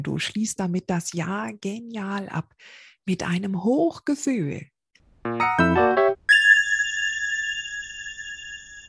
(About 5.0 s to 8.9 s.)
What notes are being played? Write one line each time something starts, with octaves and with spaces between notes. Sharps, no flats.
A#2
F#5 A#5 D#6 E6 C#7
F2 E4 B5 E6 G6
A#3 F#4 D5 A5
G4 C#5 E5
G#6 A6 F7